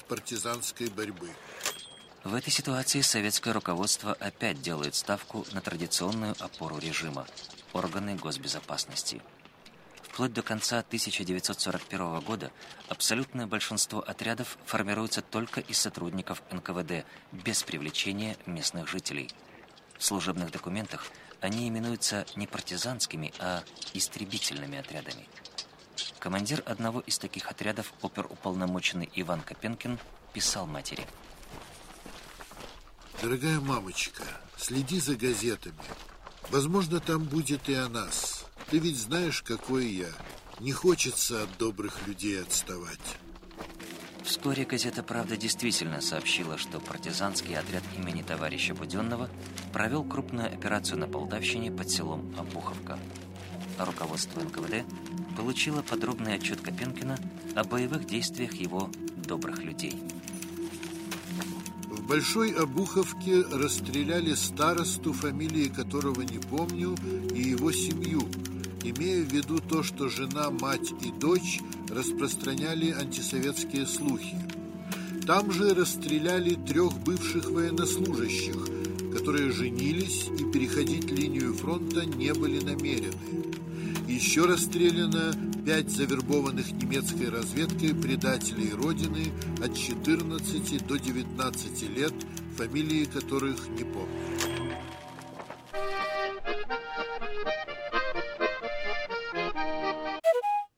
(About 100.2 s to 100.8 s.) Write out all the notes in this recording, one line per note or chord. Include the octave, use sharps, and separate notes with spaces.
E5
B4
G#5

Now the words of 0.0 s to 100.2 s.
партизанской борьбы. В этой ситуации советское руководство опять делает ставку на традиционную опору режима– органы госбезопасности– Вплоть до конца 1941 года абсолютное большинство отрядов формируется только из сотрудников НКВД, без привлечения местных жителей. В служебных документах они именуются не партизанскими, а истребительными отрядами. Командир одного из таких отрядов, оперуполномоченный Иван Копенкин, писал матери. «Дорогая мамочка, следи за газетами. Возможно, там будет и о нас». Ты ведь знаешь, какой я. Не хочется от добрых людей отставать. Вскоре газета «Правда» действительно сообщила, что партизанский отряд имени товарища Буденного провел крупную операцию на Полтавщине под селом Обуховка. Руководство НКВД получило подробный отчет Копенкина о боевых действиях его добрых людей. Большой Обуховке расстреляли старосту, фамилии которого не помню, и его семью– имея в виду то, что жена, мать и дочь распространяли антисоветские слухи. Там же расстреляли трех бывших военнослужащих, которые женились и переходить линию фронта не были намерены. Еще расстреляно пять завербованных немецкой разведкой предателей Родины от 14 до 19 лет, фамилии которых не помню.